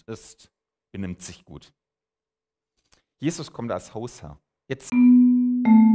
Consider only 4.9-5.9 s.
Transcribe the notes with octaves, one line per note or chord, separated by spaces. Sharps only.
B3
A3